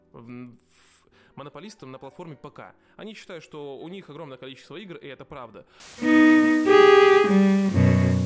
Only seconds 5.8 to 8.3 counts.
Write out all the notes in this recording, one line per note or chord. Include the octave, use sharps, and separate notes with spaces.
B3 D#4
G4 G#4
G3
F#2 B2